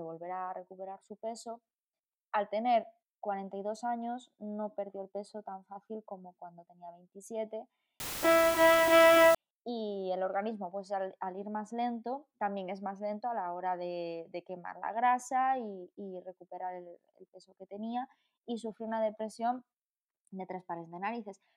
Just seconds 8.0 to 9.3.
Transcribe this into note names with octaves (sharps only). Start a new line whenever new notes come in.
E4
E4
E4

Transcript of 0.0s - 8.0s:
volver a recuperar su peso, al tener 42 años no perdió el peso tan fácil como cuando tenía 27